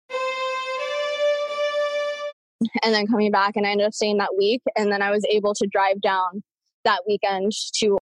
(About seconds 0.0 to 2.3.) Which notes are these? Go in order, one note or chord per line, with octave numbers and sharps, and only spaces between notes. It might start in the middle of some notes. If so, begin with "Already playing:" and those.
C5
D5
D5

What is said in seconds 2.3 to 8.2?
and then coming back and I ended up staying that week. And then I was able to drive down that weekend to